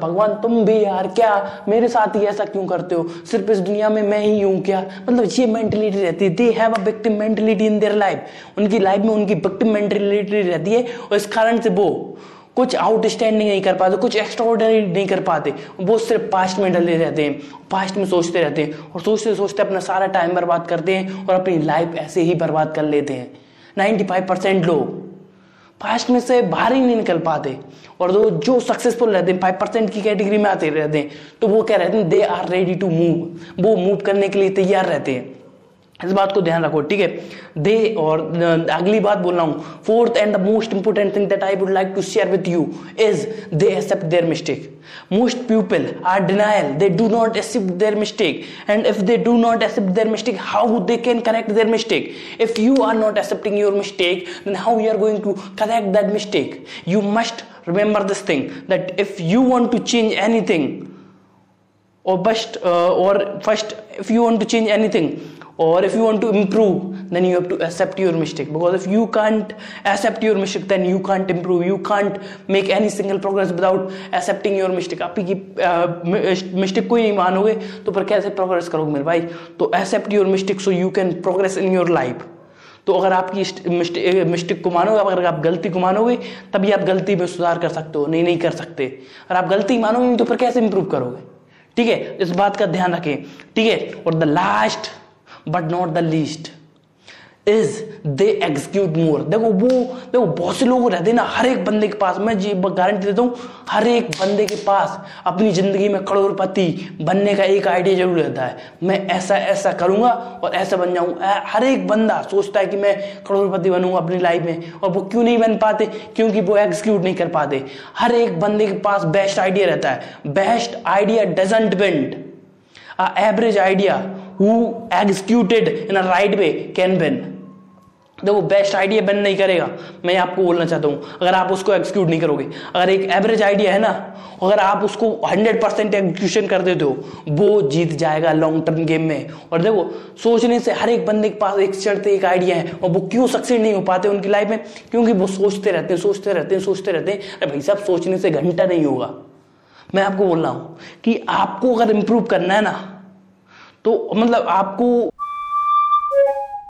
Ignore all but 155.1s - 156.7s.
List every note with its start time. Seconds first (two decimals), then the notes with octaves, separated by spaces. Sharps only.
155.20 D6
156.12 C#5
156.26 G#5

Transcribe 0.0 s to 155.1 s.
भगवान, तुम भी यार, क्या मेरे साथ ही ऐसा क्यों करते हो? सिर्फ़ इस दुनिया में मैं ही हूँ क्या? मतलब ये मेंटेलिटी रहती है। They have a victim mentality in their life उनकी लाइफ में उनकी विक्टिम मेंटेलिटी रहती है, और इस कारण से वो कुछ आउटस्टैंडिंग नहीं कर पाते, कुछ एक्स्ट्राऑर्डनरी नहीं कर पाते। वो सिर्फ़ पास्ट में डले रहते हैं पास्ट में सोचते रहते हैं और सोचते सोचते अपना सारा टाइम बर्बाद करते हैं और अपनी लाइफ ऐसे ही बर्बाद कर लेते हैं। नाइन्टी फाइव परसेंट लोग पास्ट में से बाहर ही नहीं निकल पाते और जो जो सक्सेसफुल रहते हैं फाइव परसेंट की कैटेगरी में आते रहते हैं तो वो क्या रहते हैं? They are ready to move वो मूव करने के लिए तैयार रहते हैं। इस बात को ध्यान रखो, ठीक है? दे और अगली बात बोल रहा हूँ। Fourth and the most important thing that I would like to share with you is they accept their mistake most people are denial they do not accept their mistake and if they do not accept their mistake how they can correct their mistake if you are not accepting your mistake then how you are going to correct that mistake you must remember this thing that if you want to change anything और bast और first if you want to change anything or if you want to improve, then you have to accept your mistake. Because if you can't accept your mistake, then you can't improve. You can't make any single progress without accepting your mistake. आपकी mistake को ही नहीं मानोगे तो पर कैसे progress करोगे मेरे भाई? तो accept your mistake so you can progress in your life तो अगर आपकी मिस्टेक को मानोगे अगर आप गलती को मानोगे, तभी आप गलती में सुधार कर सकते हो, नहीं नहीं कर सकते। अगर आप गलती मानोगे नहीं तो फिर कैसे इंप्रूव करोगे? ठीक है? इस बात का ध्यान रखें। ठीक है? और the last but not the least is they execute more देखो वो, देखो बहुत से लोग रहते हैं ना, हर एक बंदे के पास, मैं जी गारंटी देता हूँ, हर एक बंदे के पास अपनी ज़िंदगी में करोड़पति बनने का एक आइडिया ज़रूर रहता है। मैं ऐसा ऐसा करूँगा और ऐसा बन जाऊँ। हर एक बंदा सोचता है कि मैं करोड़पति बनूँगा अपनी लाइफ में, और वो क्यों नहीं बन पाते? क्योंकि वो एग्जीक्यूट नहीं कर पाते। हर एक बंदे के पास बेस्ट आइडिया रहता है। Best idea doesn't win average idea who executed in a right way can win. देखो बेस्ट आइडिया बन नहीं करेगा। मैं आपको बोलना चाहता हूँ, अगर आप उसको एक्सक्यूट नहीं करोगे, अगर एक एवरेज आइडिया है ना, अगर आप उसको 100 परसेंट एग्जीक्यूशन कर देते हो, वो जीत जाएगा लॉन्ग टर्म गेम में। और देखो, सोचने से हर एक बंदे के पास एक चढ़ते एक आइडिया है, और वो क्यों सक्सेस नहीं हो पाते उनकी लाइफ में? क्योंकि वो सोचते रहते हैं, सोचते रहते हैं, सोचते रहते हैं, अरे भाई साहब, सोचने से घंटा नहीं होगा। मैं आपको बोल रहा हूँ कि आपको अगर इंप्रूव करना है ना तो मतलब आपको